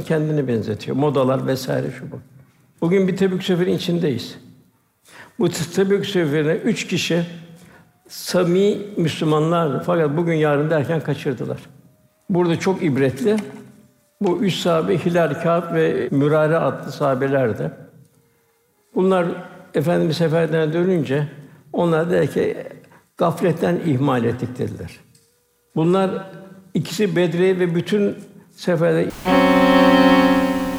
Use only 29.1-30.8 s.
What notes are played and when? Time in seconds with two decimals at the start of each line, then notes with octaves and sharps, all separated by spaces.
29.25 F#3 C4 C#4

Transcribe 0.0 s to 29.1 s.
kendini benzetiyor. Modalar vesaire şu bu. Bugün bir Tebük seferin içindeyiz. Bu Tebük seferine üç kişi sami Müslümanlar fakat bugün yarın derken kaçırdılar. Burada çok ibretli. Bu üç sahabe Hilal Kâb ve Mürare adlı sahabelerdi. Bunlar Efendimiz seferden dönünce onlar der ki gafletten ihmal ettik dediler. Bunlar İkisi Bedre ve bütün seferlere